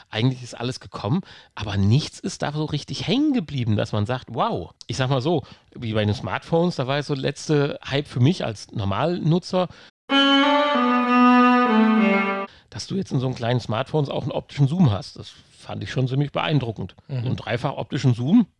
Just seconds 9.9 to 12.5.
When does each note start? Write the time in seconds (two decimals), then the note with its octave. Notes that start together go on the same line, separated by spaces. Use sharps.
10.11 C#4
10.43 D4
10.74 B3
11.05 B3
11.68 A3
11.99 G3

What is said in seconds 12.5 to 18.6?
dass du jetzt in so einem kleinen Smartphones auch einen optischen Zoom hast. Das fand ich schon ziemlich beeindruckend. Mhm. So einen dreifach optischen Zoom.